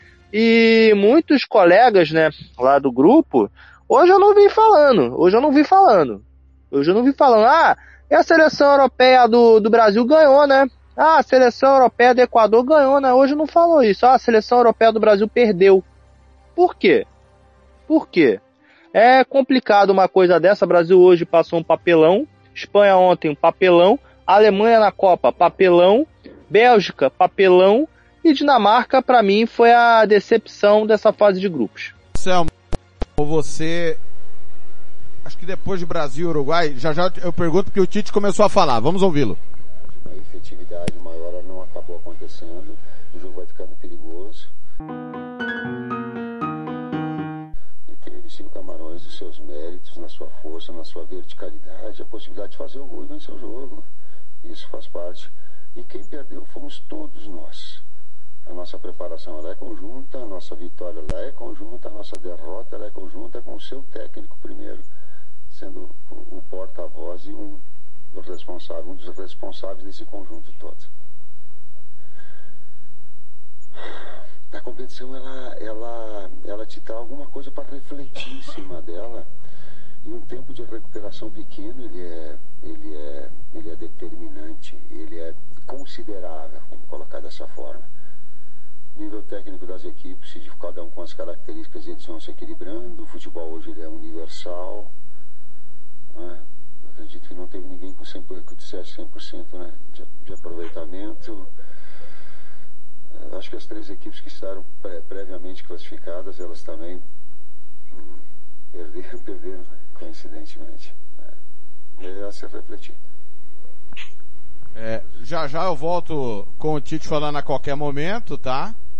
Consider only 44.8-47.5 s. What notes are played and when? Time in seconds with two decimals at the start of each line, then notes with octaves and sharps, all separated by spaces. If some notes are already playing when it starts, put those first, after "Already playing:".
Already playing: D#3
44.89 B3
45.14 B3
45.39 A#3 F#6
45.48 G#6
45.56 F#6
45.65 B2
45.90 A#3 D#6
46.16 A#3
46.41 D#3 D#6
46.67 B3
46.92 D#3
47.18 D#3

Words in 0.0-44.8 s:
E muitos colegas, né, lá do grupo, hoje eu não vi falando, hoje eu não vi falando. Hoje eu não vi falando, ah, e a seleção europeia do, do Brasil ganhou, né? Ah, a seleção europeia do Equador ganhou, né? Hoje não falou isso. Ah, a seleção europeia do Brasil perdeu. Por quê? Por quê? É complicado uma coisa dessa. Brasil hoje passou um papelão. Espanha ontem um papelão. Alemanha na Copa, papelão. Bélgica, papelão. E Dinamarca, para mim, foi a decepção dessa fase de grupos. Selma, você. Acho que depois de Brasil e Uruguai, já já eu pergunto porque o Tite começou a falar. Vamos ouvi-lo. Efetividade maior não acabou acontecendo. O jogo vai ficando perigoso.